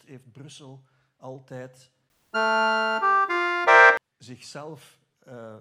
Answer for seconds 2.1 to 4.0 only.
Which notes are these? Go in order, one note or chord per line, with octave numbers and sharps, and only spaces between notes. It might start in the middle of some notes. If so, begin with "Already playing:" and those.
A3 F6
G4
F4 F5
A#4 C5 D5 E5 G5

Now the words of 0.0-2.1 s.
heeft Brussel altijd